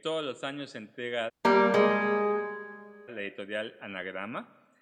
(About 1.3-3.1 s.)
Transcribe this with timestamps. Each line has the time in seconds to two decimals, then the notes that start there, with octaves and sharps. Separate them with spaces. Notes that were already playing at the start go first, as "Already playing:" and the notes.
1.45 G3 A#3
1.74 G#3